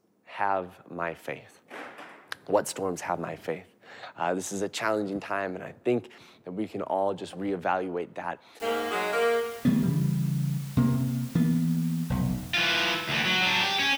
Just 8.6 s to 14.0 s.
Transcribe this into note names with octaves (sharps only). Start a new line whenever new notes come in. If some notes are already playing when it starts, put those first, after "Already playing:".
G#2 A#3
F#3 G#3
A#3
D#3 G3 A3 B3
C#3 E3 G3
C3 A#3 C4
E3 A#3 B3
F1 B1
E3 F4
D2 E3
F#3
F#3 D4
G4
C#4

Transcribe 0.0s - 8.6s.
have my faith? What storms have my faith? Uh, this is a challenging time, and I think that we can all just reevaluate that.